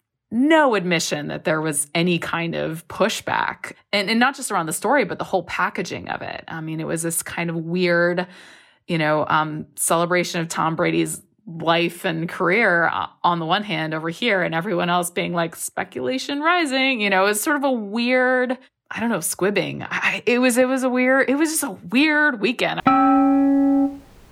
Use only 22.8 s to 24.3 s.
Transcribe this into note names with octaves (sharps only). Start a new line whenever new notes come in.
C#4 G5 E6